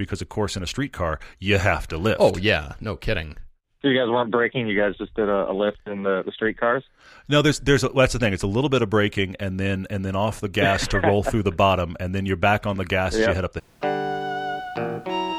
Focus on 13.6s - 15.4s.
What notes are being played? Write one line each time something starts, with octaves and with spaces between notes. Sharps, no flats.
D3 G3 F#5
A1 A#2
F#3 E4 A#5